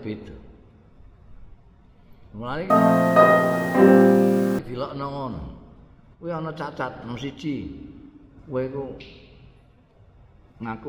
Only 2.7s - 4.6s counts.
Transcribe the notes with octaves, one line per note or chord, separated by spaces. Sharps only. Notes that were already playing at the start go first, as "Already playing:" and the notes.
Already playing: A#2 F3 A3 C4 D#5 D#6
D#5 D#6
A#2 G3 C4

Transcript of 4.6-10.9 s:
iki dilokno ngono. Kuwi ana cacat nang siji. Kowe iku ngaku